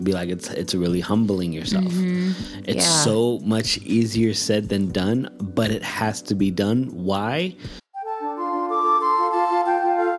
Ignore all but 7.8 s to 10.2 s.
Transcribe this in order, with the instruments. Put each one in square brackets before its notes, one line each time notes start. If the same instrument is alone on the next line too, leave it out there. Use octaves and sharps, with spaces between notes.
[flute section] G5
A4 A5
D4
F4 C6
D4
A4 D6
A4
A4 C6
F4
F4 A5
F4
F4 G5
F4
A4 F5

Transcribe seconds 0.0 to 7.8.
Be like it's it's really humbling yourself. It's Mm-hmm. Yeah. so much easier said than done, but it has to be done. Why?